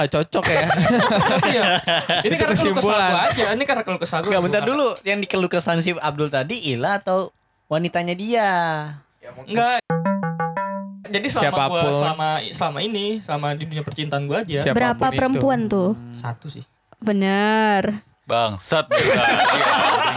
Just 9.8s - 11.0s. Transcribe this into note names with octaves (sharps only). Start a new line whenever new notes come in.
E3
G3
E3
E3
G3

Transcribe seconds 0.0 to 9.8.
nggak cocok ya. Iya. ini karena keluh kesah kesimpulan. gue aja ini karena keluh kesah gue Enggak bentar dulu yang dikeluh kesan si Abdul tadi Ila atau wanitanya dia. Enggak,